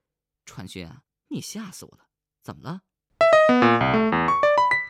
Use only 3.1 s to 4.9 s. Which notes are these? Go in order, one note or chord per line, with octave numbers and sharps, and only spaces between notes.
E5
D#5
B3
A#2
C2
A3
E2
C#6
D5
B5
B6